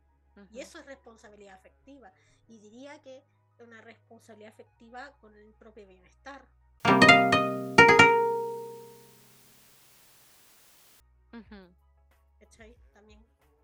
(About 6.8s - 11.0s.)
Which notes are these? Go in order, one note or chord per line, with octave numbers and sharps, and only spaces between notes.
C3 G3 A#3
D#5
F5
D#5
A#4
G#4
A#4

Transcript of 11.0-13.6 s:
Ujú. ¿Cachai? También